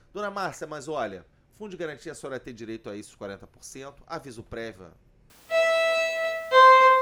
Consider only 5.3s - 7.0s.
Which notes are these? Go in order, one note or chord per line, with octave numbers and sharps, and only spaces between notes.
E5
C5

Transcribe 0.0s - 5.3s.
Dona Márcia, mas olha, fundo de garantia a senhora tem direito a isso 40%, aviso prévia